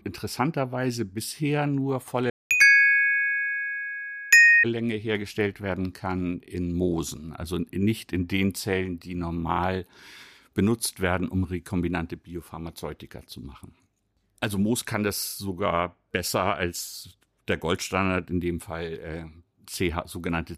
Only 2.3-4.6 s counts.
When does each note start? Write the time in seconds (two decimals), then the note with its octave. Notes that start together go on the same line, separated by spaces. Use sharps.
2.51 D#7
2.60 G#6 C#7
4.33 A#6 D#7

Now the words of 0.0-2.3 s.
interessanterweise bisher nur volle